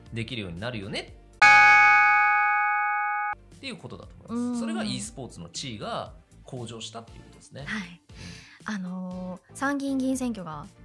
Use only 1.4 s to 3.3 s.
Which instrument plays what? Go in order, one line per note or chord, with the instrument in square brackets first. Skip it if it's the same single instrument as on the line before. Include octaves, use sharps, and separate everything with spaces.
[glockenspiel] G#5 D#6 F#6 G#6 C#7 D#7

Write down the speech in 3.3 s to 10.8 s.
っていうことだと思います、うん。それが e スポーツの地位が 向上したっていうことですね、はい。あのー参議院議員選挙が